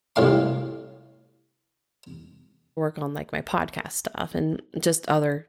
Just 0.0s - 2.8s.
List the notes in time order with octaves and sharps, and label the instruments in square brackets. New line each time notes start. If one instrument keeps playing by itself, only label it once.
[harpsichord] C2 A2 F5 C6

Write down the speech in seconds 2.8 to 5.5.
work on like my podcast stuff and just other